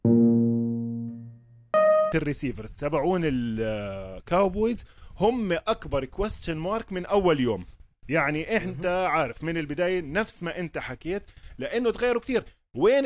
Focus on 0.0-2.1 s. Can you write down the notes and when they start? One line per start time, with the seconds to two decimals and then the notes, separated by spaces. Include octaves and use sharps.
0.05 A#2
1.74 D#5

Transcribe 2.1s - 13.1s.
ال receivers تبعون الكاوبويز هم أكبر question mark من أول يوم. يعني أنت عارف من البداية نفس ما أنت حكيت لأنه تغيروا كتير. وين